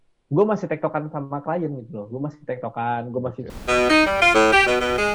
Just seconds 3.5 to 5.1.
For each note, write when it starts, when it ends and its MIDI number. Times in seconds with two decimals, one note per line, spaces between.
3.67 3.85 47
3.88 4.00 63
4.05 4.19 55
4.21 4.32 65
4.33 4.48 45
4.52 4.63 67
4.65 4.75 47
4.79 4.93 47
4.97 5.13 56